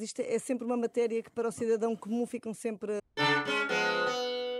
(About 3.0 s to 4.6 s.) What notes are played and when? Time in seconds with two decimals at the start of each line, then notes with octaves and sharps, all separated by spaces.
3.17 C#3 D4 A4
3.45 G#3 C#4
3.69 F3 G#3 B3
4.06 B3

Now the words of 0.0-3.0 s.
Isto é sempre uma matéria que para o cidadão comum ficam sempre...